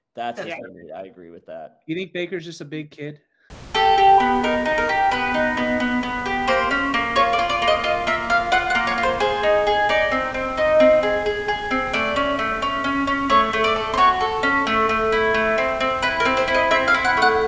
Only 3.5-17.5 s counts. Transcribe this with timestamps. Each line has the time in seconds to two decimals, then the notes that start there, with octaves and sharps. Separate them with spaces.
3.75 G4 A4
3.98 G4
4.20 B3
4.43 D#4 A#4
4.66 D#4
4.78 A#4
4.89 G4
5.11 B3 B4
5.34 D#4
5.57 B3
5.80 B3
6.03 B3
6.26 G4
6.48 A#3 C5
6.71 C#4
6.94 A#3
7.16 F4 C#5
7.33 D5
7.39 F4
7.50 D5
7.62 A#3
7.68 D#5
7.84 F4 D#5
8.07 A#3 E5
8.30 F4 F5
8.52 F4 F#5
8.70 F#5
8.75 A#3
8.87 C#5
8.98 F4
9.03 C5
9.20 G#4 C5
9.43 D#4
9.67 G#4
9.89 D#4 D5
10.12 C4
10.34 C4
10.57 D#4 D#5
10.80 C4
11.03 G#4
11.26 G#4
11.48 G#4
11.71 C4
11.93 A3 D5
12.16 C#4
12.39 A3
12.62 C#4
12.84 C#4
13.07 C#4
13.30 A3 C#5
13.53 A3
13.64 D5
13.76 A4
13.94 C5
13.98 F#4 C#5
14.21 A4
14.43 C#4
14.67 A3
14.89 A3
15.12 E4
15.34 A3
15.58 C4
15.80 C4
16.02 E4 B4
16.20 A#4
16.25 C4
16.37 C5
16.48 E4
16.55 D#5
16.71 C4 E5
16.88 F5
16.94 E4
17.05 F#5
17.17 A3 F#5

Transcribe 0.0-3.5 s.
That's what they need. I agree with that. You think Baker's just a big kid?